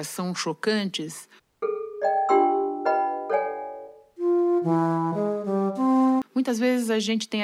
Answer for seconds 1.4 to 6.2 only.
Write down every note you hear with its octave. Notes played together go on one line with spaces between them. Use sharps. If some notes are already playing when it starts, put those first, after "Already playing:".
G#4 A4
D5 D#5 G5
D4 F4 G4 G5 C6 E6
B4 D#5 F#5 G5 B5
A4 C#5 D5 F#5 G#5
F4
E3
G#3
G3
C4